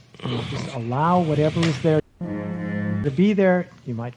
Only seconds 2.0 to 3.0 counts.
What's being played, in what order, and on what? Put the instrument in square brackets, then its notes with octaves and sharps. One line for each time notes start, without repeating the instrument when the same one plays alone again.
[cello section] G#2 [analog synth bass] F3
[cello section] G#2